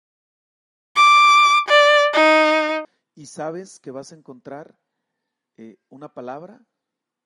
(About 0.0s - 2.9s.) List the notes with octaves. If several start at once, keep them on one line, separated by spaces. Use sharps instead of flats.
D6
D5
D#4